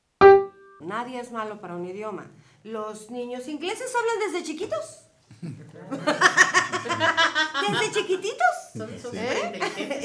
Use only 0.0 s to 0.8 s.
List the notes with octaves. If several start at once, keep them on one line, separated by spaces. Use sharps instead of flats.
G4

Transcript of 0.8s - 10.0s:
Nadie es malo para un idioma. Los niños ingleses hablan desde chiquitos. desde chiquititos. Son ¿Eh? súper inteligentes.